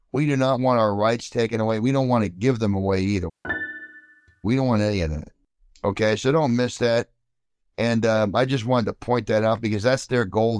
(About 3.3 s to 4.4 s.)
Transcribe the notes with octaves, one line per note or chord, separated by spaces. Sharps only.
F#6 A6